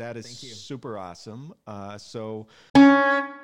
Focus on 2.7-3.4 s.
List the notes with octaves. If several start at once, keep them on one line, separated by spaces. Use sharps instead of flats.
C#4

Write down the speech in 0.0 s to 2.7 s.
That is super awesome. Uh, so